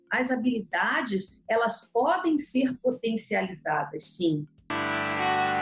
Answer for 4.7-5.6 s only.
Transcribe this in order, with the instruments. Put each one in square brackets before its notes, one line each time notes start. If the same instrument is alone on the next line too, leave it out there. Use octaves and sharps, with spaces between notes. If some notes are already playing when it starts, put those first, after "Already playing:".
Already playing: [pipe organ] G2 D3 A3 D4 G4 [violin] E4
[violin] F#4